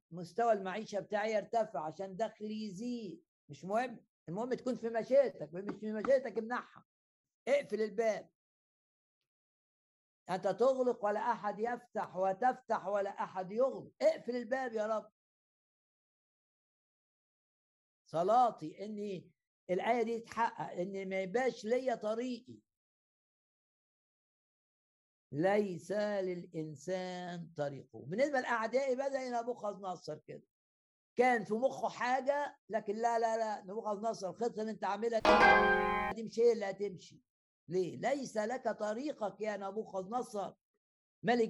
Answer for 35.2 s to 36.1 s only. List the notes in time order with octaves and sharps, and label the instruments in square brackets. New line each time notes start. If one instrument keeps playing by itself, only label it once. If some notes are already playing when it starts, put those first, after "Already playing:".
[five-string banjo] G#3 A#3 B4
[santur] F#3 G#3 G5 [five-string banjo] C5